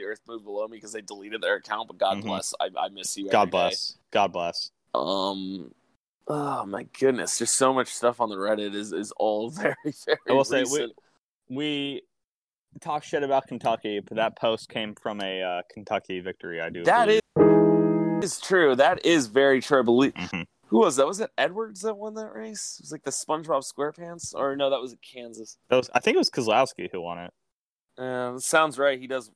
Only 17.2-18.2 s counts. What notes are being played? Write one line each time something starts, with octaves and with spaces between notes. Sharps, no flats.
E3 G#3 D#4 G#4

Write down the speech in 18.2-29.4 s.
is true. That is very true. I believe. Mm-hmm. Who was that? Was it Edwards that won that race? It was like the SpongeBob SquarePants, or no, that was Kansas. That was, I think it was Keselowski who won it. Uh, sounds right. He does.